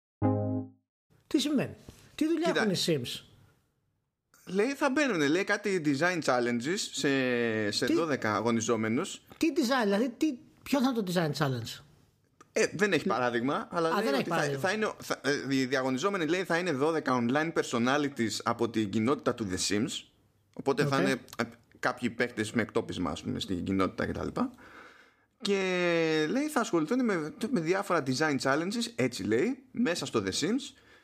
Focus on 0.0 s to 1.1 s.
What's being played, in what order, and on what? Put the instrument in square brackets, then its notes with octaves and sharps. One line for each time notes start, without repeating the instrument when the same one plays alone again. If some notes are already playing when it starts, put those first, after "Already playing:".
[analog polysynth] G#2 G#3 C4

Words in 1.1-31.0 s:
Τι συμβαίνει; Τι δουλειά Κοίτα. έχουν οι Sims; Λέει θα μπαίνουν, λέει κάτι design challenges σε, σε Τι; 12 αγωνιζόμενους. Τι design, δηλαδή τι, ποιο θα είναι το design challenge; Ε, δεν έχει παράδειγμα, αλλά Α, λέει δεν ότι έχει θα, παράδειγμα. θα είναι, θα, ε, οι διαγωνιζόμενοι λέει θα είναι 12 online personalities από την κοινότητα του The Sims. Οπότε θα Οκ. είναι ε, κάποιοι παίκτες με εκτόπισμα ας πούμε, στην κοινότητα κτλ. Και λέει θα ασχοληθούν με, με διάφορα design challenges, έτσι λέει, μέσα στο The Sims.